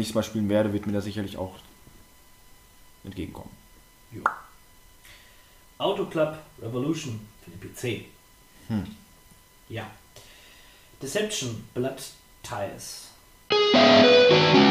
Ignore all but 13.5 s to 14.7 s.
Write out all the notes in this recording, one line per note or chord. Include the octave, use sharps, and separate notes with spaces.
G#4
B3 C#5 E5 F5
B4
D#3 F#4
G#3 C#4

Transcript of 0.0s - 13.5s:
ich es mal spielen werde, wird mir das sicherlich auch entgegenkommen. Auto Club Revolution für den PC. Hm. Ja. Deception Blood Ties.